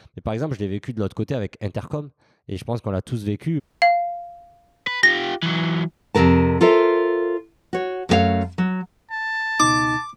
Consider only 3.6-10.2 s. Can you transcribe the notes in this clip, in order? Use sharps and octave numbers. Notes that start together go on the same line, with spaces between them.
F5
B4
F4 G4 A#6
E3 F#3
F2 G#2 C3 A#4 A5
F4 A4 A#4 C5 E5
F#4 C#5
F#2 A3 D#4 G4 C#5 F5
F#3
A5
C#2 B2 D#4 D6